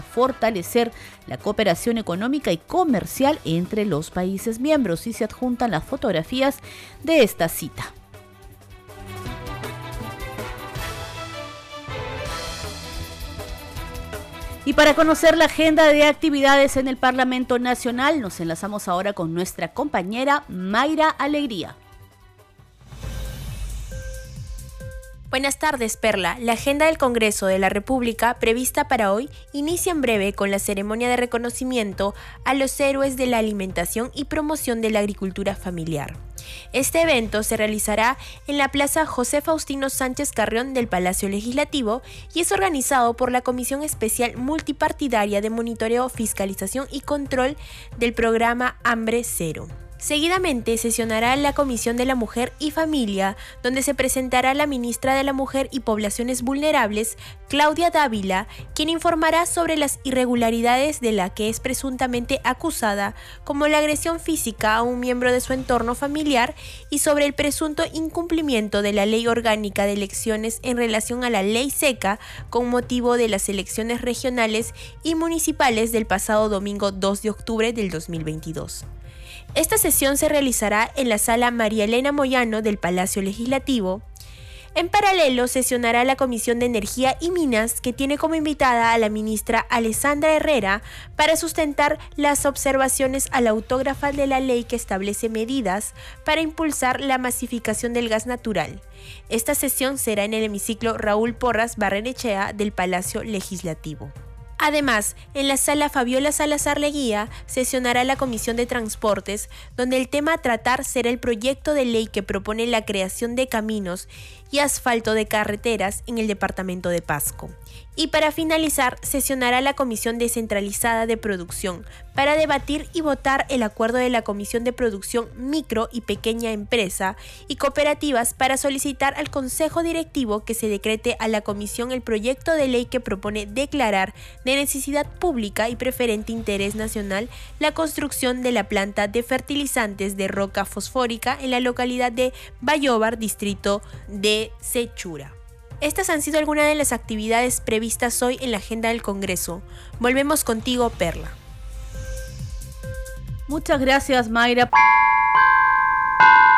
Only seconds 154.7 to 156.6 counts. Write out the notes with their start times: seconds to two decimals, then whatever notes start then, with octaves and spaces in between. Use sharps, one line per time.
154.73 A5 B5 C#6 G#6 C7 D7
155.35 C6 G6 G#6
156.20 A5 B5 C6 F#6 G6 C7